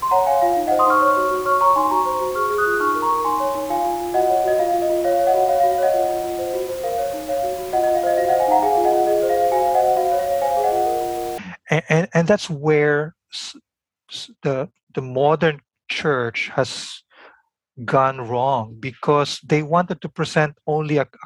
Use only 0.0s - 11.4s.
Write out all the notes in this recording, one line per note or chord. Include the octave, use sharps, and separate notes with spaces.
C6
C#5 F#5 A#5
C#5 F5 G#5
F4 F5
D#4
D#5 F#5
C5
C6 D#6
D#4 C#6 F6
C#5 C#6 F6
F#4
F#4
C#5 C#6 F6
C#5 A#5 C#6
D#4 G#5 C6
F#4 A#5 C#6
C5
F#4
G#4 C#6 F6
G#4
D#6 F#6
F4
D#4 C#6 F6
A#4
A#5 C#6
A#4
D#4 G#5 C6
C#5
D#4
F4 F5 G#5
F4
F4
F#4 D#5 F#5
C#5
F#4 D#5
F4 F5
F4
D#5
F4
C#5 F5
C#5
D#5 F#5
F#4
C#5 F5
F5
F#4
F5
C#5 D#5 F#5
F4
F4
F4
C5
F#4
C5
A#4 F5
C#5
D#4
C#5 F5
F#4
F#4
F4 D#5 F#5
D#5
F4
F5
C5 D#5
F#4 F5
D#5 F#5
C5
F5 G#5
D#4 F#5 A#5
G#4 F5 G#5
F4
D#5 F#5
F4
G#4 D#5
C5
F5
C5
F#4 F5 G#5
C5
D#5 F#5
F#4
F#4 F5
F5
C#5
F5
C#5
C5 F5 G#5
G#4
D#5 F#5
F4
A#4
F4
A#4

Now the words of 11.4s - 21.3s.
and, and, and that's where the the modern church has gone wrong because they wanted to present only a,